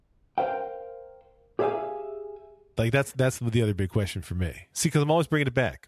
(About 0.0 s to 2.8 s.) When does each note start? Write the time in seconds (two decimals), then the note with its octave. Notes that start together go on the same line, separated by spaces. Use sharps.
0.38 A#4 C5 F5 G5
1.59 G4 G#4 C#5 E5 F5 G#5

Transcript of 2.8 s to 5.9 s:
Like that's that's the other big question for me. See, because I'm always bringing it back.